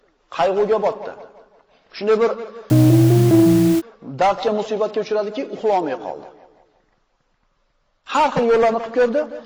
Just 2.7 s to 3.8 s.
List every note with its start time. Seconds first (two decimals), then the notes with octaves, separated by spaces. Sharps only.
2.71 B2 D#4
2.86 B2 E4
3.01 B2
3.10 F4
3.16 G3
3.31 A#2 E4
3.45 F3
3.59 F3